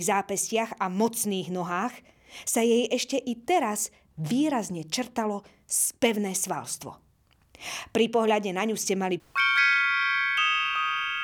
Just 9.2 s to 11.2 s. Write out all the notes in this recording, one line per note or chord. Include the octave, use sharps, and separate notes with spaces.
C#6 F6 G6 C#7 D7 G7
F6 G6 G#6 B6 C#7 D#7
D#6 E7 F7 G7
D#6